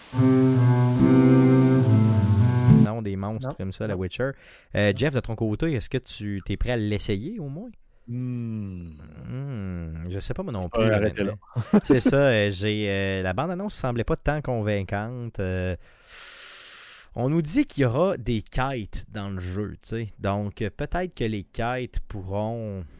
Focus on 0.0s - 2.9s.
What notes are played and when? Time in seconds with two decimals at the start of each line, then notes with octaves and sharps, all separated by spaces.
0.15 C3
0.58 B2
0.99 C3 F#3 B3 E4
1.83 A2
2.12 G2
2.40 B2
2.68 C3 D#3 A3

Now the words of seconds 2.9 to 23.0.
noms des monstres Non, comme ça, la. Witcher. Euh, Jeff, de ton côté, est-ce que tu es prêt à l'essayer au moins? Hmm, je sais pas moi non plus. C'est ça, euh, j'ai euh, la bande-annonce semblait pas tant convaincante. On nous dit qu'il y aura des quêtes dans le jeu, tu sais. Donc euh, peut-être que les quêtes pourront